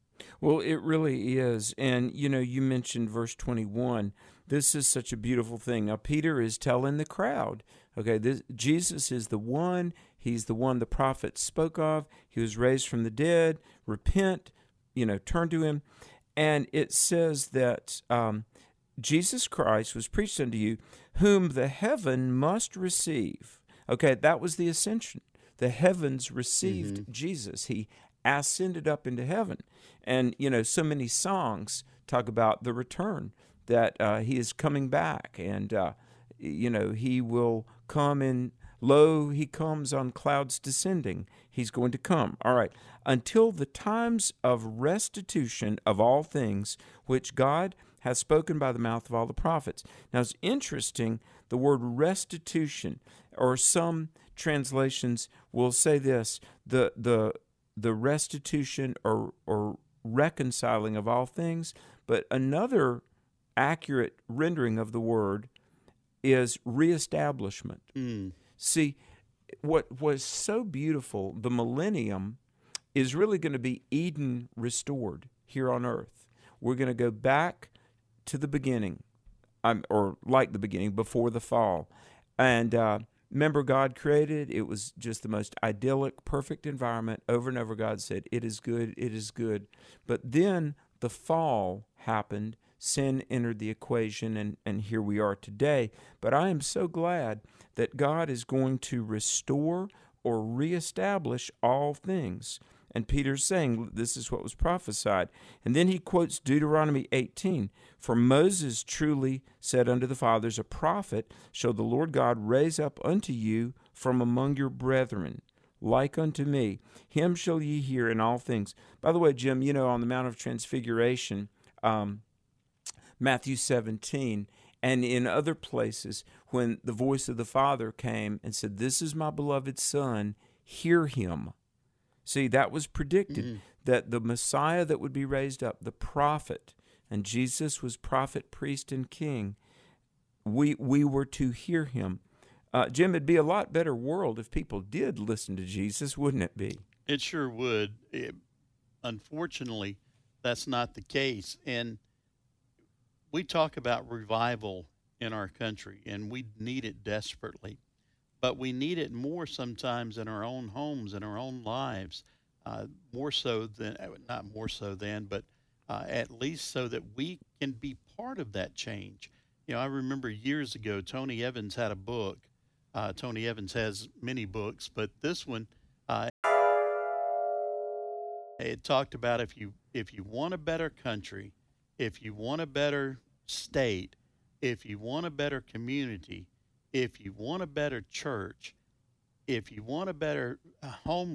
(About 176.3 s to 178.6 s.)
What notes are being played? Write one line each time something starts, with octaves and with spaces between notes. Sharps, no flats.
G#4 B4 D5 E5 F5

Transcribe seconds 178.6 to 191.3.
it talked about if you if you want a better country, if you want a better state, if you want a better community, if you want a better church, if you want a better uh, home